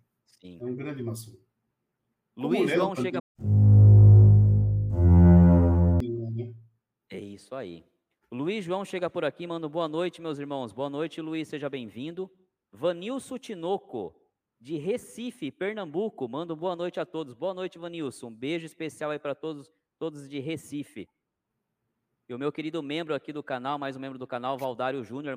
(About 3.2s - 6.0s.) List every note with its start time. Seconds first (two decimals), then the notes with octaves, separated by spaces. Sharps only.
3.40 G#1
4.94 F2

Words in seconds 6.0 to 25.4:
Né? É isso aí. Luiz João chega por aqui, manda boa noite, meus irmãos. Boa noite, Luiz, seja bem-vindo. Vanilson Tinoco, de Recife, Pernambuco, manda boa noite a todos. Boa noite, Vanilson. Um beijo especial aí para todos, todos de Recife. E o meu querido membro aqui do canal, mais um membro do canal, Valdário Júnior,